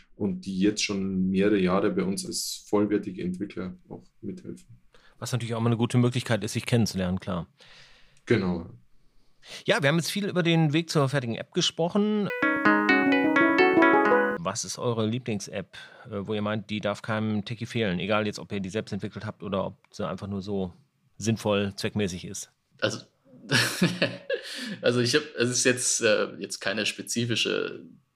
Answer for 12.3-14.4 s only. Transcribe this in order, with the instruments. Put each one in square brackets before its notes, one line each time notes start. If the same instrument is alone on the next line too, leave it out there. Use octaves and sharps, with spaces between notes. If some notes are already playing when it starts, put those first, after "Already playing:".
Already playing: [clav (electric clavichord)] B4
[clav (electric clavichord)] C#4 [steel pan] D#4
[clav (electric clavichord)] G#3 [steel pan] D#4
[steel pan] C#4 [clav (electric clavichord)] F#4
[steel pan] C#4
[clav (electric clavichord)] B4
[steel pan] D#4
[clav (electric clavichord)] C#4 [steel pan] E4
[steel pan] F#4 [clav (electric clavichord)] A4
[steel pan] E4
[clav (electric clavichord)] C#4
[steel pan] G#4
[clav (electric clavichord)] G#3
[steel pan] B4